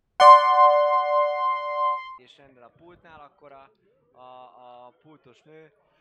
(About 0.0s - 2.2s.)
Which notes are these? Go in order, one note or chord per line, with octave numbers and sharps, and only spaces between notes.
D5 F#5 C6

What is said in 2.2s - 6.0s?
és rendel a pultnál, akkor a, a, a pultos nő,